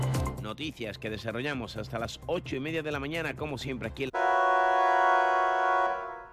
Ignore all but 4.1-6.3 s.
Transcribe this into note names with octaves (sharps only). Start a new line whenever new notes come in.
F4 F#4 A#4 B4 C#5 E5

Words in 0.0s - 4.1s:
Noticias que desarrollamos hasta las ocho y media de la mañana, como siempre aquí en